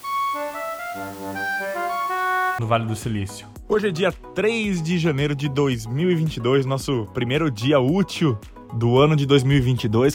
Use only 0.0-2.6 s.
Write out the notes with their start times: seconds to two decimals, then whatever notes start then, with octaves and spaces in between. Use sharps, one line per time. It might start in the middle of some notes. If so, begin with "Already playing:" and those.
0.04 C#6
0.34 D4
0.54 E5
0.79 F5
0.94 G2
1.18 G2
1.35 G5
1.60 G3
1.75 F4
1.89 C#6
2.09 F#4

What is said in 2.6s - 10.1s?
do Vale do Silício. Hoje é dia 3 de janeiro de 2022, nosso primeiro dia útil do ano de 2022,